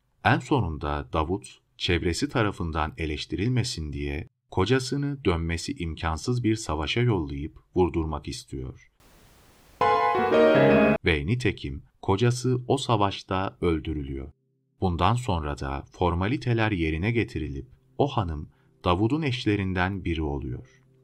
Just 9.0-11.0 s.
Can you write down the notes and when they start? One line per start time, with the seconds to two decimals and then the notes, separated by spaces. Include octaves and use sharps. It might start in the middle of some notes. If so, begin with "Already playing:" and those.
9.81 A4 B4 F5 G#5 B5 C6
10.15 A#3 F#4
10.31 D#4 G4 A#4 C#5 D#5
10.54 C#3 G#3 C5 E5 G#6
10.70 D2 D#5 E5 D#7